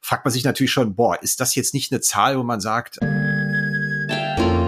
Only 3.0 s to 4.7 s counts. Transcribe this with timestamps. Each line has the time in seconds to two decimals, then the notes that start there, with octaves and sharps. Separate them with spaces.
3.01 D3 G3 A#3 G#6
4.09 E5 F5 G5 A5
4.37 F2 A#3 C#4 F4 A4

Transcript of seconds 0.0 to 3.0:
Fragt man sich natürlich schon, boah, ist das jetzt nicht eine Zahl, wo man sagt,